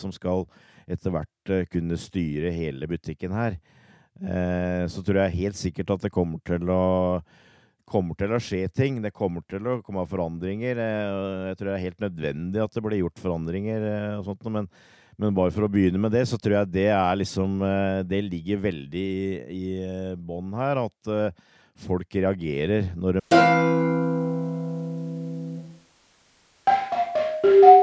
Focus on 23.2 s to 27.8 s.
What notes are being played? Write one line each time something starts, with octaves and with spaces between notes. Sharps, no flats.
E3 C4 B4 F5 G5
G5
F5
D#5
G4
F#5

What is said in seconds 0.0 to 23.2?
som skal etter hvert kunne styre hele butikken her. Eh, Så tror jeg helt sikkert at det kommer til å kommer til å skje ting. Det kommer til å komme forandringer. eh, Jeg tror det er helt nødvendig at det blir gjort forandringer eh, og sånt, men men bare for å begynne med det, så tror jeg det er liksom Det ligger veldig i, i bånn her. At folk reagerer når